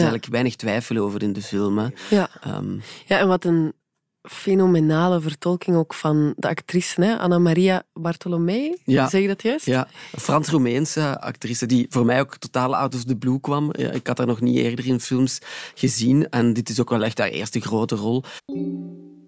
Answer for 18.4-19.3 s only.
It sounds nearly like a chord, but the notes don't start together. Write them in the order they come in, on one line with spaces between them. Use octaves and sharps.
C#4 G4 F3 D4